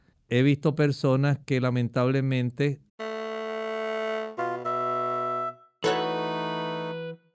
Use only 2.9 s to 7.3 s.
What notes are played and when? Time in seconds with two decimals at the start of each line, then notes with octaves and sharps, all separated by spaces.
3.00 A3
4.38 B2 F4
4.65 B2 E5
5.84 E3 A3 D#4 F#4 A4 B4 C#5 F#6